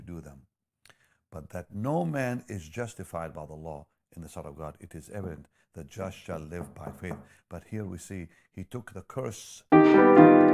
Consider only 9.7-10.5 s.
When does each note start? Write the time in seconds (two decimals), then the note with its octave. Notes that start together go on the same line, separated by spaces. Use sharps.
9.72 D#3 G4
9.94 G3 B3
10.16 D#3 F4